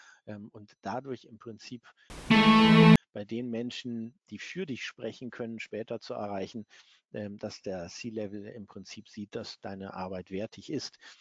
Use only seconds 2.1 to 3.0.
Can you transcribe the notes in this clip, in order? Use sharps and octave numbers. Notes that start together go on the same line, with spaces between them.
E3 G#3 A3
E3 G#3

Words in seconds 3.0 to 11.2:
bei den Menschen, die für dich sprechen können, später zu erreichen, ähm, dass der C-Level im Prinzip sieht, dass deine Arbeit wertig ist.